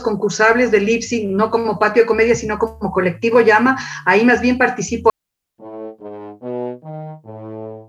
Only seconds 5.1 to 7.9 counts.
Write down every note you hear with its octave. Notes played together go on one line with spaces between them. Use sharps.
A2
G#2
B2
D#3
A2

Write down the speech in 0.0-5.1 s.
concursables de Lipsy, no como patio de comedia, sino como colectivo llama. Ahí más bien participo